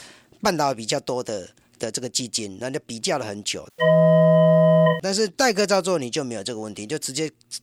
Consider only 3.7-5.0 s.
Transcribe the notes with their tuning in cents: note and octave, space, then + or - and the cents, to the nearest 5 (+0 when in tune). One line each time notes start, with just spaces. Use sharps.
E3 +0 D#5 +15 B5 +40